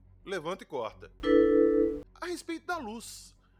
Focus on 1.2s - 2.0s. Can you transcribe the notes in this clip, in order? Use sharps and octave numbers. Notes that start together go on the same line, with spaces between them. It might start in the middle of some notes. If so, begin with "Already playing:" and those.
D4 E4 A4 B4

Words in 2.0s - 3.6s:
A respeito da luz.